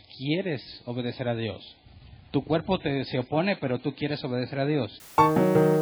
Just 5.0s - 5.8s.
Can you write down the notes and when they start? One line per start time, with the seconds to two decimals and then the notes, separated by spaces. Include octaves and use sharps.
5.18 D#3 A5 C#6
5.36 F#3
5.55 D#3